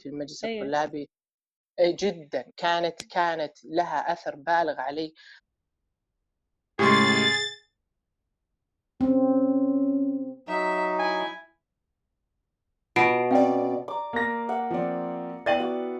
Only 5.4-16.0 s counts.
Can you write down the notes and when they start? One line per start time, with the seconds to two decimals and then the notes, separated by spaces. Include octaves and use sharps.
6.79 A2 C#3 G#3 G4 G#4 C6 A6
9.01 C4 C#4
10.48 F#3 D#4 E5
10.99 E4 G#5
12.96 B2 F4 C7 D7
13.31 C4 C#4 D5 F5 G5
13.88 D5 A#5 D6
14.13 A#3 A#6
14.49 E5 F#5
14.71 F3 C4 D5
15.46 B3 E4 D5 E5 G5 A6 D#7 F#7
15.59 F#4 F#5 D6